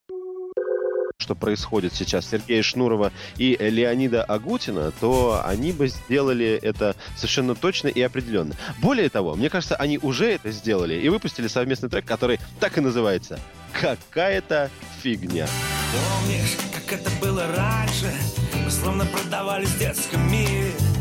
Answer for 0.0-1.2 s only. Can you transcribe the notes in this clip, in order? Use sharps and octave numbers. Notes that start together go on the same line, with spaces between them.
F#4
F#4 G#4 B4 C5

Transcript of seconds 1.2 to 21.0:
что происходит сейчас Сергея Шнурова и Леонида Агутина, то они бы сделали это совершенно точно и определенно. Более того, мне кажется, они уже это сделали и выпустили совместный трек, который так и называется «Какая-то фигня». Помнишь, как это было раньше? Мы словно продавались в детском мире.